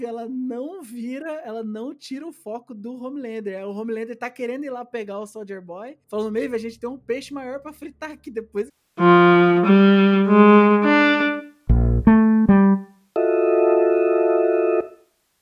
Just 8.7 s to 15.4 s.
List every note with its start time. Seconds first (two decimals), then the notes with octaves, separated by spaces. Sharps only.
9.00 F3
9.66 G3
10.28 G#3
10.84 D4
11.69 A#1
12.07 A3
12.49 G3
13.16 F4 F#4 A4 D#5 E5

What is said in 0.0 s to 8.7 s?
ela não vira, ela não tira o foco do Homelander. O Homelander tá querendo ir lá pegar o Soldier Boy, falando, Maeve, a gente tem um peixe maior pra fritar aqui, depois